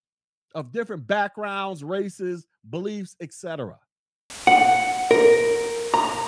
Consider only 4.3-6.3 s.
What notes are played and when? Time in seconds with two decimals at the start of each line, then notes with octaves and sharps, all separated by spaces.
4.47 F#5
5.11 A#4
5.94 A#5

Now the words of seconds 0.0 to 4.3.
of different backgrounds, races, beliefs, etc.